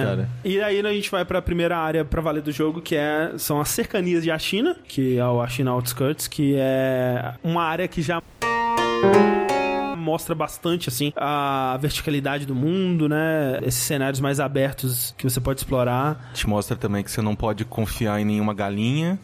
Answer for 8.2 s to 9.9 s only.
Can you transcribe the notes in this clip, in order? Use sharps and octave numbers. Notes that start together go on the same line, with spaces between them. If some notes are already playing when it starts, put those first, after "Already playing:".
A#3
F4
G3
F#3 G#3
C#4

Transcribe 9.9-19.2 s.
mostra bastante, assim, a verticalidade do mundo, né? Esses cenários mais abertos que você pode explorar. Te mostra também que você não pode confiar em nenhuma galinha.